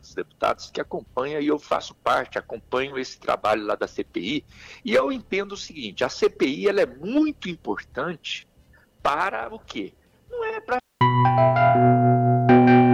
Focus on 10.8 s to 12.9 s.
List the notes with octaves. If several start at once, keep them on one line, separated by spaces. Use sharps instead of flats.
B2 B5
G5
E5
F5
B2
B2 G5
G5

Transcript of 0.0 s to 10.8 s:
dos Deputados que acompanha e eu faço parte, acompanho esse trabalho lá da CPI. E eu entendo o seguinte: a CPI ela é muito importante para o quê? Não é para